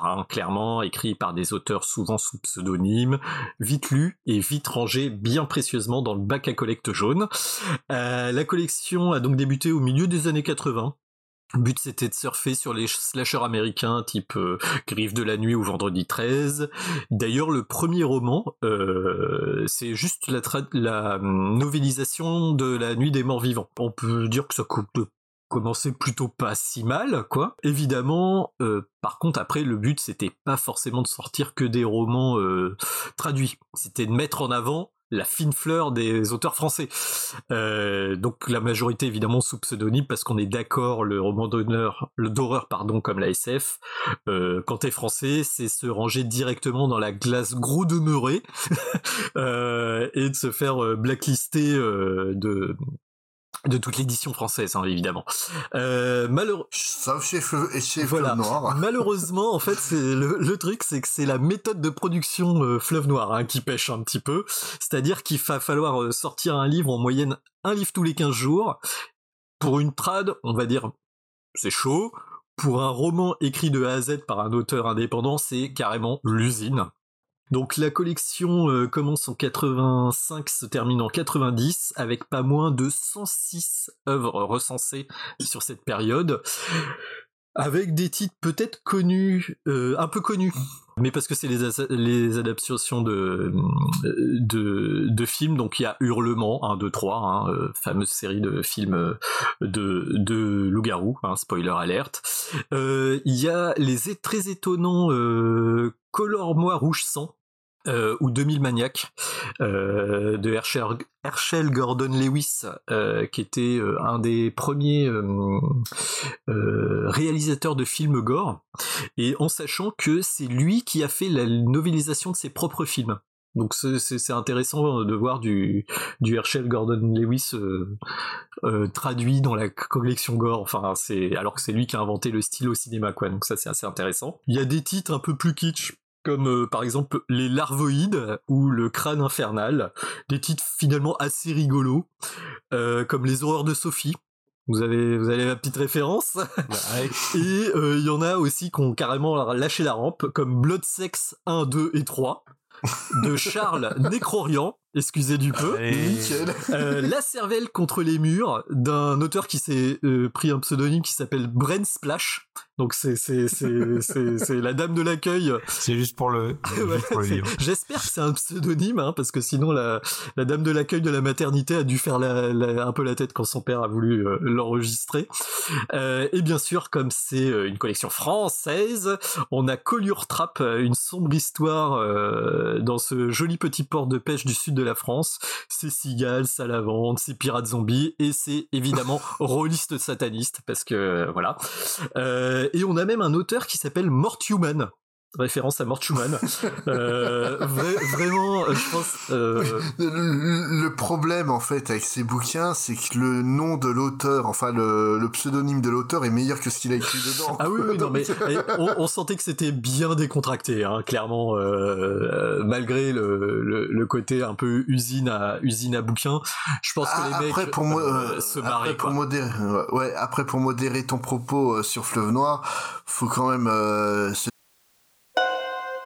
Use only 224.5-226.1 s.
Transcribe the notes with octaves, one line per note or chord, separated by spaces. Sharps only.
C5 F#5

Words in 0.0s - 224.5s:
hein, clairement écrits par des auteurs souvent sous pseudonyme, vite lus et vite rangés bien précieusement dans le bac à collecte jaune. Euh, la collection a donc débuté au milieu des années 80 le but c'était de surfer sur les slashers américains type euh, Griffe de la nuit ou Vendredi 13. D'ailleurs le premier roman euh, c'est juste la, hum, novélisation de La nuit des morts vivants. On peut dire que ça commençait plutôt pas si mal, quoi. Évidemment, euh, par contre, après, le but, c'était pas forcément de sortir que des romans euh, traduits. C'était de mettre en avant la fine fleur des auteurs français. Euh, donc la majorité évidemment sous pseudonyme parce qu'on est d'accord, le roman d'honneur, d'horreur pardon, comme la SF, quand t'es français, c'est se ranger directement dans la glace gros demeuré euh, et de se faire blacklister de de toute l'édition française, hein, évidemment. Euh, malheureux... Sauf chez, chez voilà. Noir. Malheureusement, en fait, c'est le, le, truc, c'est que c'est la méthode de production euh, Fleuve Noir hein, qui pêche un petit peu. C'est-à-dire qu'il va falloir euh, sortir un livre en moyenne, un livre tous les 15 jours. Pour une trad, on va dire, c'est chaud. Pour un roman écrit de A à Z par un auteur indépendant, c'est carrément l'usine. Donc la collection euh, commence en 85, se termine en 90, avec pas moins de 106 œuvres recensées sur cette période, avec des titres peut-être connus, euh, un peu connus, mais parce que c'est les, adaptations de, de, films, donc il y a Hurlement 1, 2, 3, hein, euh, fameuse série de films de, de loup-garou, hein, spoiler alerte. Il y a les très étonnants euh, Color Moi Rouge Sang, euh, ou 2000 maniaques euh, de Herschel, Gordon Lewis, euh, qui était euh, un des premiers euh, réalisateurs de films gore, et en sachant que c'est lui qui a fait la novélisation de ses propres films. Donc c'est intéressant de voir du, du Herschel Gordon Lewis euh, euh, traduit dans la collection Gore. Enfin, c'est alors que c'est lui qui a inventé le style au cinéma, quoi. Donc ça c'est assez intéressant. Il y a des titres un peu plus kitsch comme euh, par exemple les larvoïdes ou le crâne infernal, des titres finalement assez rigolos, euh, comme les horreurs de Sophie. Vous avez, vous avez la petite référence. et euh, il y en a aussi qui ont carrément lâché la rampe, comme Blood Sex 1, 2 et 3 de Charles Nécrorian, excusez du peu. Euh, la cervelle contre les murs d'un auteur qui s'est euh, pris un pseudonyme qui s'appelle Bren Splash. Donc c'est c'est c'est c'est la dame de l'accueil. C'est juste pour le. J'espère que c'est un pseudonyme hein, parce que sinon la la dame de l'accueil de la maternité a dû faire la, un peu la tête quand son père a voulu euh, l'enregistrer. Et bien sûr comme c'est une collection française, on a Collure Trap, une sombre histoire dans ce joli petit port de pêche du sud de la France. C'est cigales, salamandres, c'est pirates zombies et c'est évidemment rôliste sataniste parce que voilà. Euh, et on a même un auteur qui s'appelle Mort Human référence à Mort Schumann. euh, vraiment, euh, je pense. Euh... Le, le, problème en fait avec ces bouquins, c'est que le nom de l'auteur, enfin le, le, pseudonyme de l'auteur est meilleur que ce qu'il a écrit dedans. Ah oui, oui non mais on, on, sentait que c'était bien décontracté, hein, clairement, euh, malgré le, le, côté un peu usine à usine à bouquins. Je pense que les ah, après, mecs pour moi, se marraient. Après, pour modérer, ouais, après pour modérer ton propos sur Fleuve Noir, faut quand même se